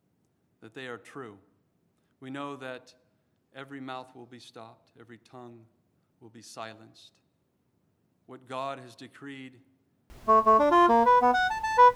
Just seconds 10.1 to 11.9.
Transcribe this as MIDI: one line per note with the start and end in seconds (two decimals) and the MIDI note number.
10.27 10.39 57
10.46 10.57 57
10.59 10.69 62
10.71 10.86 65
10.89 11.03 58
11.06 11.19 71
11.22 11.31 59
11.34 11.47 78
11.50 11.58 81
11.63 11.77 81
11.78 11.88 71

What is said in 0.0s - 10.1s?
that they are true. We know that every mouth will be stopped, every tongue will be silenced. What God has decreed